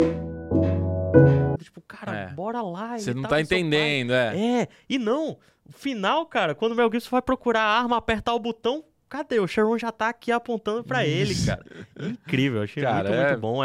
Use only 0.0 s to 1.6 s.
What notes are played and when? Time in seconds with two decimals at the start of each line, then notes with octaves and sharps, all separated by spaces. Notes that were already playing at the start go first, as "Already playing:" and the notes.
Already playing: E2 E3 B4
0.51 F#2 E3
1.14 E2 C#3 E3 B4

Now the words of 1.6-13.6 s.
Tipo, cara, É. bora lá. Você não tá tá entendendo, é. É, e não, o final, cara, quando o Mel Gibson vai procurar a arma, apertar o botão, cadê? O Sharon já tá aqui apontando pra ele, cara. Incrível, achei Cara, muito, é- muito bom.